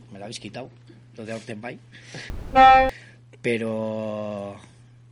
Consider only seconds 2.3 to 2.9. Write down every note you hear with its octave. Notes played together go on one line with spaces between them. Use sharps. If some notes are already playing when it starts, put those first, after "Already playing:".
C4